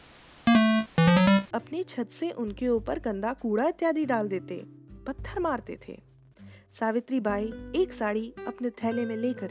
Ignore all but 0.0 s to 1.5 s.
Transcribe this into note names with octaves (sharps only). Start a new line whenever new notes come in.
A#3
A3
E3
F3
F#3
G3